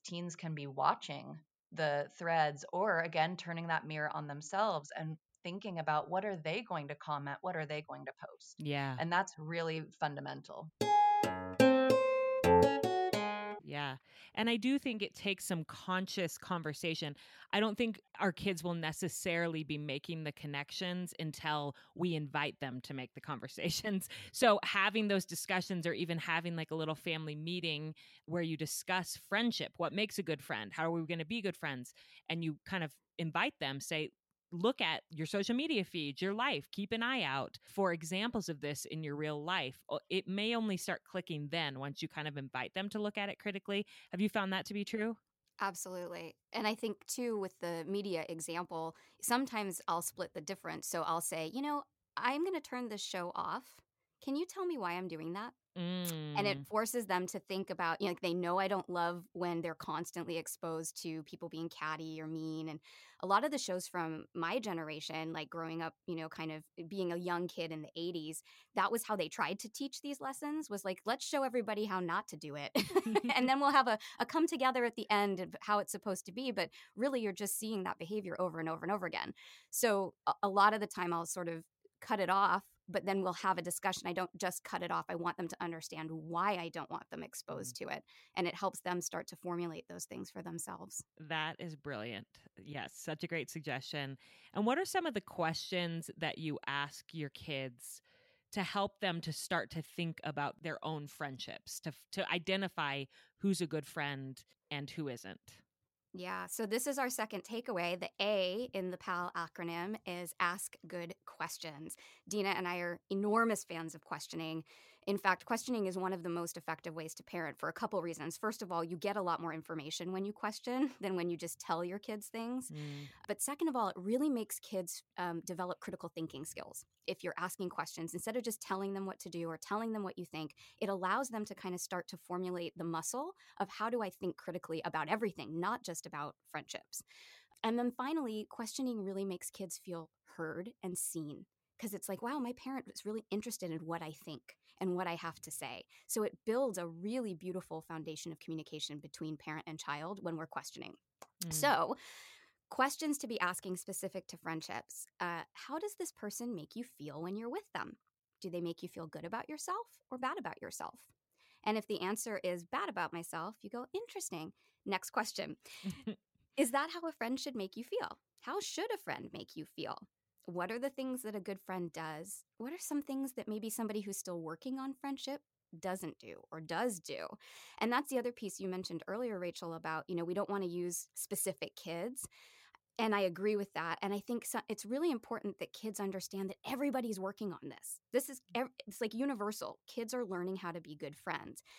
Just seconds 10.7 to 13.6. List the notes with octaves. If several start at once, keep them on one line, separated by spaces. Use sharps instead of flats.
G#4
F#2
C4
C5
F2
C#4
F#4
G#3